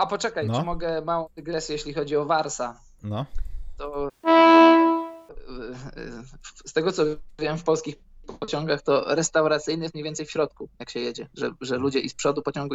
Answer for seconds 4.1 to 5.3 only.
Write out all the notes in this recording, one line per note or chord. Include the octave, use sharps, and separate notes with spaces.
E4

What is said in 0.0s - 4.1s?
a poczekaj, no. czy mogę małą dygresję, jeśli chodzi o Warsa? No to